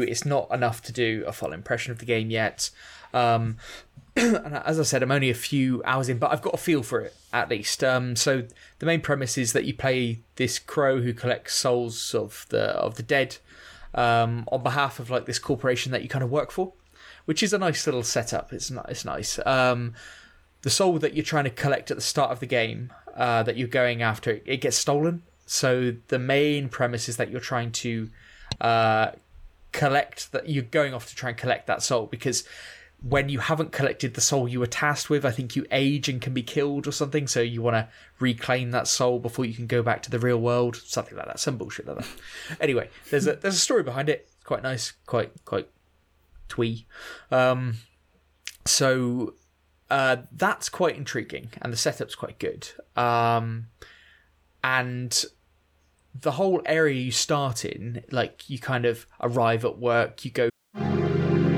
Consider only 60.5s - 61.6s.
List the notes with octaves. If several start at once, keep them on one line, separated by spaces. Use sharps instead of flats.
F#2 C#3 E3 G#3 F4 G4